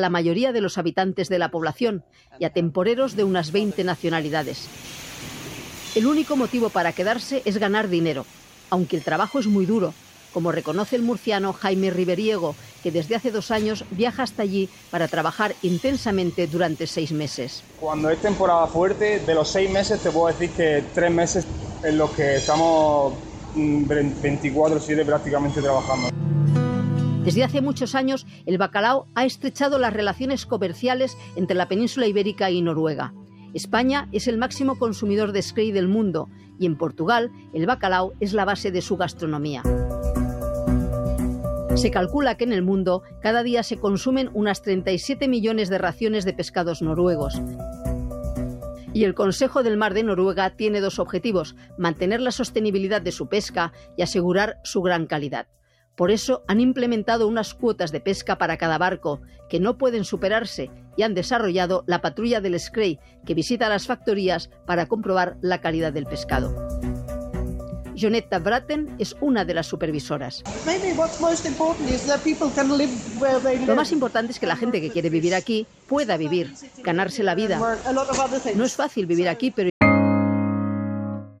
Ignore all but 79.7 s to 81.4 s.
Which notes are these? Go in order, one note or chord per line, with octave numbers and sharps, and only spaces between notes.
G#2 C#4 D#5 D#6 C7